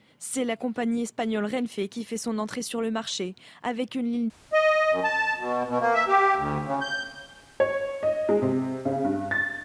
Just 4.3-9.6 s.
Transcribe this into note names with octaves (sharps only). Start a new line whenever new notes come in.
D#5
F#2
A5
B2
B2
A#3
E5
G4
D2
C#3
G6
C#5
D#5
G#3
C3
C#3
G2
A6